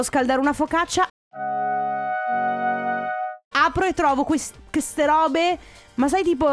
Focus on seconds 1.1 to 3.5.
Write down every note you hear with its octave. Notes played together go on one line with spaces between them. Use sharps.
C#3 G#3 D#5 F#5
C#3 F#3 A#3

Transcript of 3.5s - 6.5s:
apro e trovo quest- queste robe. Ma sai, tipo,